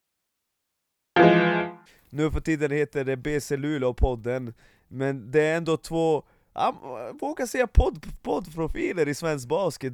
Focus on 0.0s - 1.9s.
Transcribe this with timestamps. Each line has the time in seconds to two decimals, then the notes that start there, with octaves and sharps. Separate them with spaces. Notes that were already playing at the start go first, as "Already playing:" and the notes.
1.16 F3
1.19 E3
1.23 G#3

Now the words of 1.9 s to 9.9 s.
Nu för tiden heter det BC Luleå-podden Men det är ändå två jag vågar säga podd, poddprofiler i svensk basket,